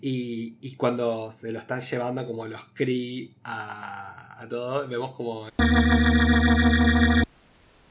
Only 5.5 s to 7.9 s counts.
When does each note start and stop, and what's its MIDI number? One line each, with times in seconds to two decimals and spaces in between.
5.59 7.23 39
5.59 7.23 58
5.59 7.23 59
5.59 7.23 86
5.59 7.23 92
5.59 7.23 94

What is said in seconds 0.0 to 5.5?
Y, y cuando se lo están llevando como los Kree a, a todo, vemos como